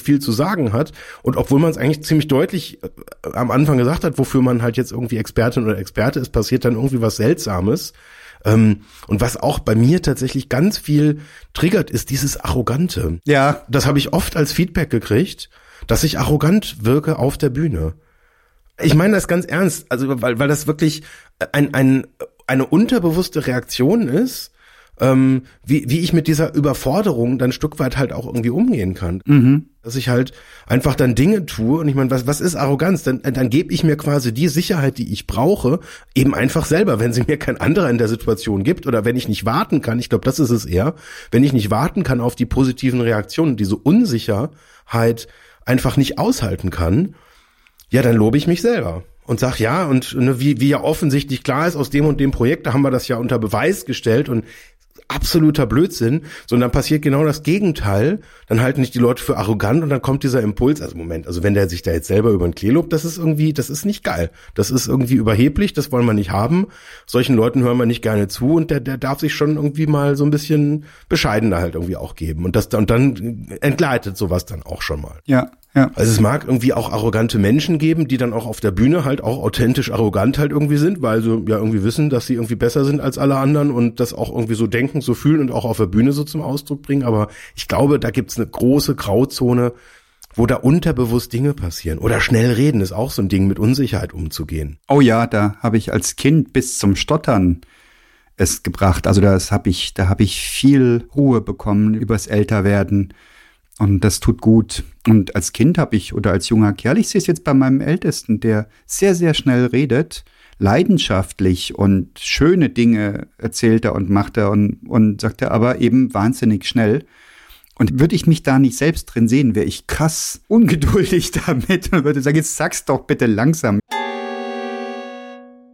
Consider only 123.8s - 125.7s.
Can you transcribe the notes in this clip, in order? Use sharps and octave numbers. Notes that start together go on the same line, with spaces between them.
A#3 B3 G4 G#4 C#5 A5